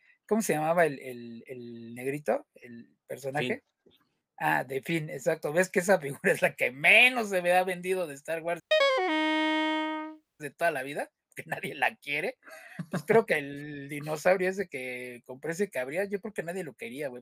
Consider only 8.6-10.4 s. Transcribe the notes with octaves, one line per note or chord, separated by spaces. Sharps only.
D#5
C#5
C5
F#4
D#4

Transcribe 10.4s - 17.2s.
de toda la vida? Que nadie la quiere. Pues creo que el dinosaurio ese que compré ese que habría, yo creo que nadie lo quería, güey.